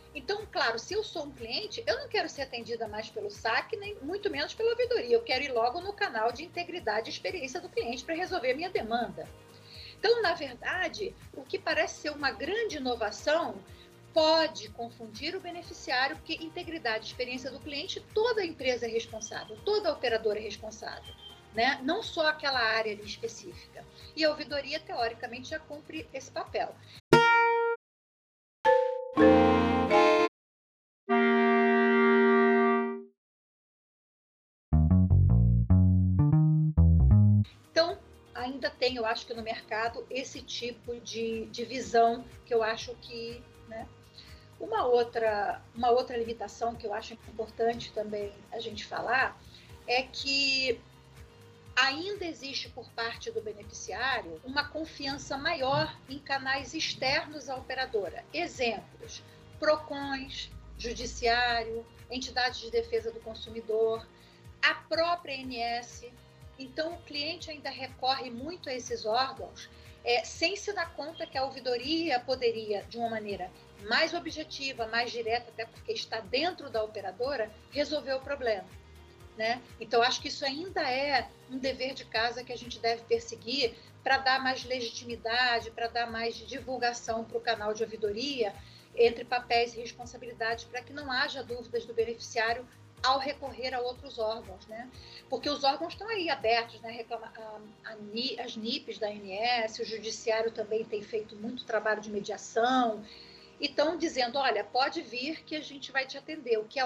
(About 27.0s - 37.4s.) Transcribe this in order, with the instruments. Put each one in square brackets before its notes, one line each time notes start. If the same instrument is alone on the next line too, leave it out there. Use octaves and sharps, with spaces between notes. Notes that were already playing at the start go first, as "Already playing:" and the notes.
[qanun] A#4
[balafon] B4 C5 A5
[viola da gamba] F2 A#3 C4 [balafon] D#4 A4 C5
[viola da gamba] D#4 F4 A4 [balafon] D#5 G#5
[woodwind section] A#3 G4
[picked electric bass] D#2
F#2
F#1
A#1
F#2
D3
D#3
E2
C2
G#2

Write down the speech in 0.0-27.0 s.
Então, claro, se eu sou um cliente, eu não quero ser atendida mais pelo saque, nem muito menos pela ouvidoria. Eu quero ir logo no canal de integridade e experiência do cliente para resolver a minha demanda. Então, na verdade, o que parece ser uma grande inovação pode confundir o beneficiário, porque integridade e experiência do cliente, toda empresa é responsável, toda operadora é responsável. Né? não só aquela área específica. E a ouvidoria, teoricamente, já cumpre esse papel.